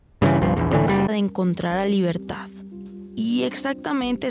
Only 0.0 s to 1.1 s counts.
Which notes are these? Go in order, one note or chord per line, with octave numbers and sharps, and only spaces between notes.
G2 C#3 E3
G1 C2 G2 F3
A#1 E2
C#2 A2 D3 E3
F#1 G3